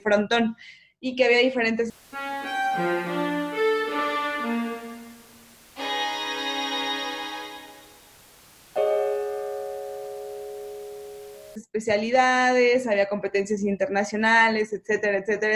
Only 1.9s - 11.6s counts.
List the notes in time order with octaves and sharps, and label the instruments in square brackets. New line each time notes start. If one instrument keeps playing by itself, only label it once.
[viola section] C#4
G5
F3
D4
A4
D4
A#3
[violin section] C#4 D#4 G#4 B4 G#5 A#6
[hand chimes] G#4 C#5 D#5 F#5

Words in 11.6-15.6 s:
especialidades, había competencias internacionales, etcétera, etcétera.